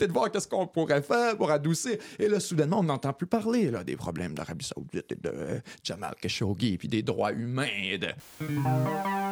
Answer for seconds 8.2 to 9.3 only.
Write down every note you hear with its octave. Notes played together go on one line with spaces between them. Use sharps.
D#3
D3
C#3
C3 D#3
G3
G3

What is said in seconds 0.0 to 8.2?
et de voir qu'est-ce qu'on pourrait faire pour adoucir. Et là, soudainement, on n'entend plus parler des problèmes d'Arabie Saoudite et de Jamal Khashoggi, puis des droits humains.